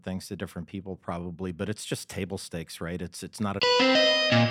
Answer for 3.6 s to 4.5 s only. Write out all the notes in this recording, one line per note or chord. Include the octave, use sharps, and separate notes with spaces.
B4
C4
D#5
A#2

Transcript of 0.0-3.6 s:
things to different people probably but it's just table stakes right it's it's not a